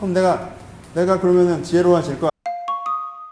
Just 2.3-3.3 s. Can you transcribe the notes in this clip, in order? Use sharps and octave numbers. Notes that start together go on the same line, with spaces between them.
F5
C#6
D#6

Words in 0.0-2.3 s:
그럼 내가, 내가 그러면은 지혜로워질 거